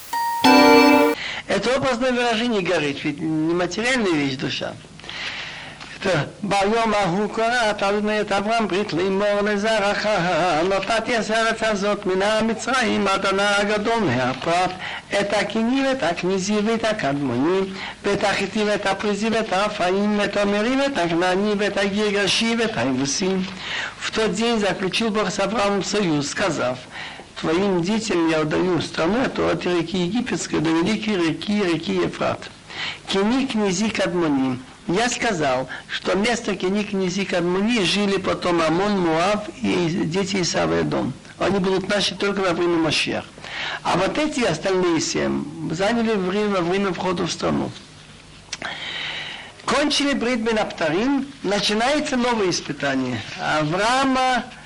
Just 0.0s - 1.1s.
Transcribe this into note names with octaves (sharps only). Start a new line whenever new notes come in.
A#5
C4 D4 F#4 A#4 B4 G5 A5